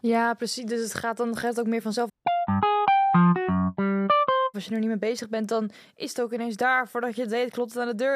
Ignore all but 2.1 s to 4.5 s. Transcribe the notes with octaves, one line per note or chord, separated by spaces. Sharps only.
F5
G2
G#4
G5
F3
F#4
F#2
G3
D5
C5